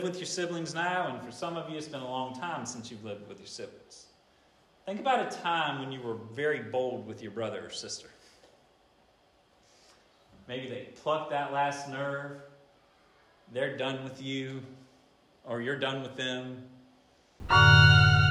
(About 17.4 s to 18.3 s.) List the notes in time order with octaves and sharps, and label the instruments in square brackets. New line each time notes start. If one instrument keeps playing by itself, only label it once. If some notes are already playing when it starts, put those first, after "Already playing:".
[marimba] F#2 A2 D3 [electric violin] F#5 F6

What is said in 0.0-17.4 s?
with your siblings now, and for some of you, it's been a long time since you've lived with your siblings. Think about a time when you were very bold with your brother or sister. Maybe they plucked that last nerve, they're done with you, or you're done with them,